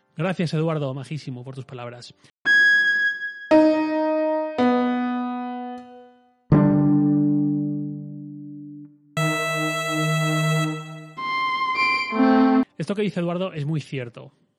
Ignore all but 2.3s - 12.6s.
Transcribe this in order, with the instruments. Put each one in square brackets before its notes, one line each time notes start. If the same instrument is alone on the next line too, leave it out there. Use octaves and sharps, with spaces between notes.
[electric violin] G#6
[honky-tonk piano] D#4
B3
[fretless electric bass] D3 G3 C4 D4
[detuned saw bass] D#3 [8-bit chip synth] E5
[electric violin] C6
C6 D7
A3 C4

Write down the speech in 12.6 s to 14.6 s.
Esto que dice Eduardo es muy cierto.